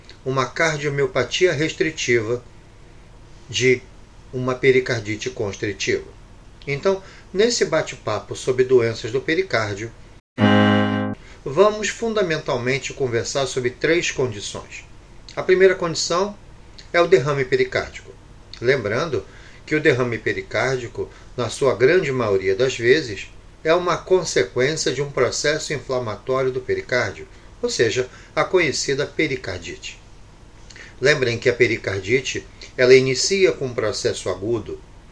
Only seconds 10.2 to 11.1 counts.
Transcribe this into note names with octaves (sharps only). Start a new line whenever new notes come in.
G#2 C4